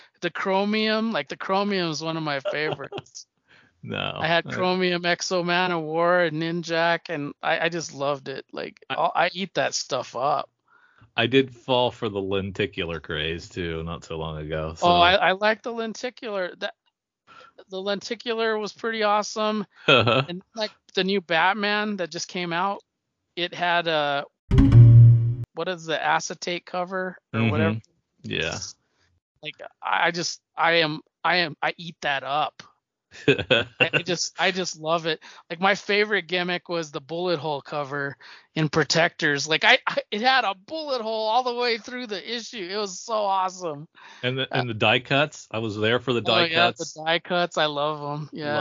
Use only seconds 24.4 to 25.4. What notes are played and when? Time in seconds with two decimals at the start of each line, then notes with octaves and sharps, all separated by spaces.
24.51 C3
24.58 C#4
24.65 G#2
24.72 A#2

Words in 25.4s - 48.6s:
what is the acetate cover or Mhm. whatever. yeah. Like I just I am I am I eat that up. I, I just I just love it. Like my favorite gimmick was the bullet hole cover in Protectors. Like I, I it had a bullet hole all the way through the issue. It was so awesome. and the and the die cuts. I was there for the die oh yeah, cuts. the die cuts. I love them. Yeah.